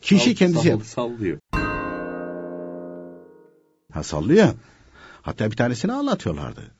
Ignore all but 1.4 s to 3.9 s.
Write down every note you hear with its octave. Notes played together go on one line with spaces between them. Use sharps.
F2 D#3 G#3 D4 C6 G6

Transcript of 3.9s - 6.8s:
Ha sallıyor. Hatta bir tanesini anlatıyorlardı.